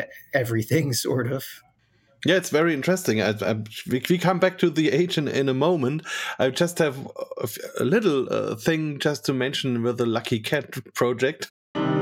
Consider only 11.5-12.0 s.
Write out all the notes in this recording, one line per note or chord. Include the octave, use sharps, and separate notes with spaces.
C3 D#3 G3 D4